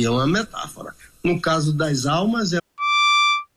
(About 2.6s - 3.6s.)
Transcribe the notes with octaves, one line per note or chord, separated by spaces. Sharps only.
D6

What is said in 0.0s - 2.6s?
é uma metáfora. No caso das almas, é